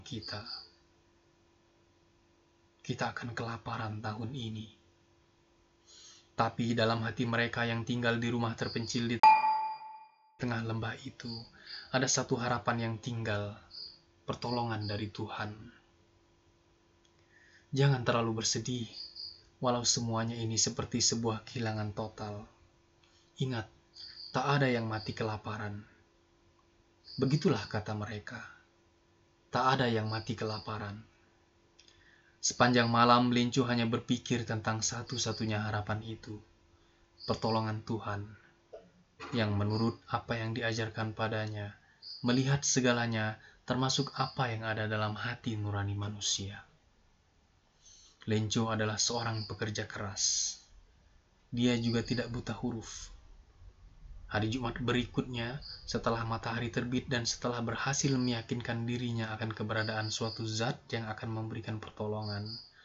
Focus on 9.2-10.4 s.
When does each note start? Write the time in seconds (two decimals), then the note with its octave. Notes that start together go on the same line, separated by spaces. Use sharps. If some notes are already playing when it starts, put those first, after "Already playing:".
9.23 A5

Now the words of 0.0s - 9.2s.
kita. Kita akan kelaparan tahun ini tapi dalam hati mereka yang tinggal di rumah terpencil di